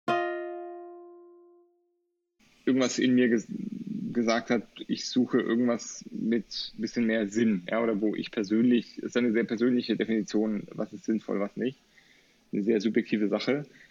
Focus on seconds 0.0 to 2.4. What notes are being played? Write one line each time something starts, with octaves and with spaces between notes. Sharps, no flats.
F4 D#5